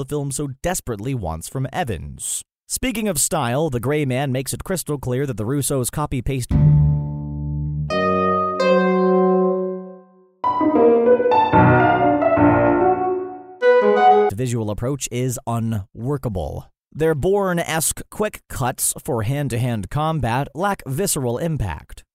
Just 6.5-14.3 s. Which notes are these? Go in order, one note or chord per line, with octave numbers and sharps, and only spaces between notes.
D2 D3
F#2 D#5
F#3 C5
B5
D#4
A#3
B4
A5
B1
F5
D4
E5
A#1
F#4
B4
G#3
F#5
G#4